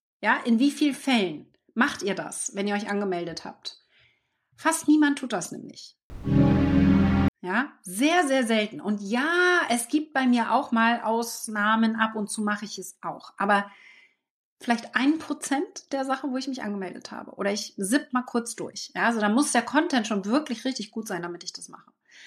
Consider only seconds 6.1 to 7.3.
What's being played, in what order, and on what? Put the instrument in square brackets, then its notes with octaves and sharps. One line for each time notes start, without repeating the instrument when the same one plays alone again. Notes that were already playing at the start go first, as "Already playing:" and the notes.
[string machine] F2 C3 D#3 G3 C#4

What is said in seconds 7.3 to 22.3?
Ja, sehr, sehr selten. Und ja, es gibt bei mir auch mal Ausnahmen, ab und zu mache ich es auch. Aber vielleicht ein Prozent der Sachen, wo ich mich angemeldet habe. Oder ich sipp mal kurz durch. Ja, also da muss der Content schon wirklich richtig gut sein, damit ich das mache.